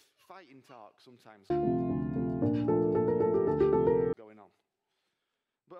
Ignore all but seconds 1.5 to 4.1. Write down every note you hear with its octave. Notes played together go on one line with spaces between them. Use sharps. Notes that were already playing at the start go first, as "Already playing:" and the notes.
Already playing: D2 F4
C3 F3 A3
D2
C3 F3 A3
A#2 D4
F3 A3 A4
A#2 A4
A#4
F3 A3 A4
G4
D2 A4
G4
C3 F3 A4
A#4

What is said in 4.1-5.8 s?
going on. But